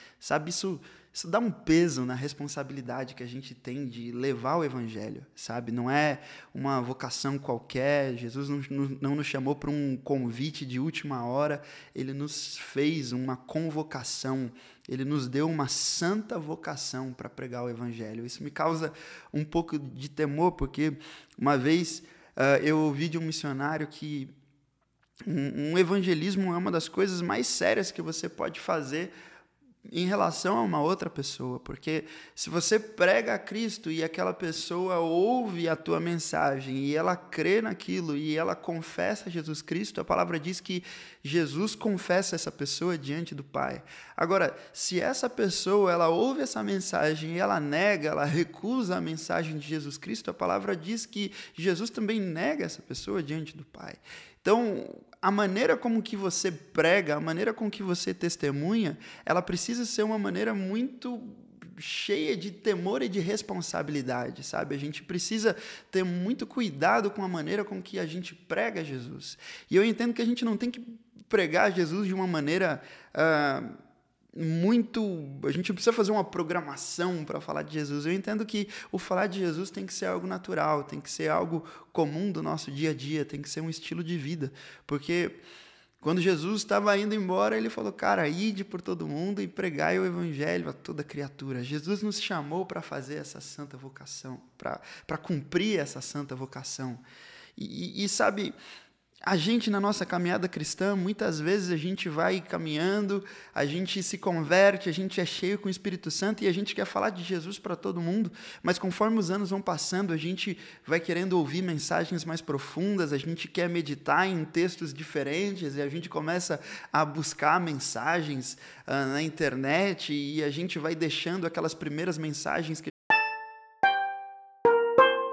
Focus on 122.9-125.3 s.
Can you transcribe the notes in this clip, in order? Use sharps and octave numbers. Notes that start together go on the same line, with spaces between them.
A5
G5
A#4
C5